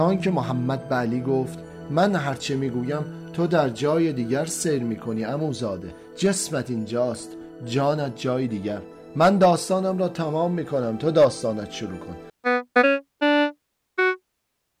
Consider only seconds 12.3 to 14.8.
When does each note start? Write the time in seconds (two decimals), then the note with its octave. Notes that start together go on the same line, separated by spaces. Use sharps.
12.45 B3
12.76 B3
12.83 C#4
13.22 D4
13.99 F#4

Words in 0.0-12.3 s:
آنکه محمد به علی گفت من هرچه می گویم تو در جای دیگر سیر می‌کنی اموزاده جسمت اینجاست جانت جای دیگر. من داستانم را تمام می‌کنم تو داستانت شروع کن.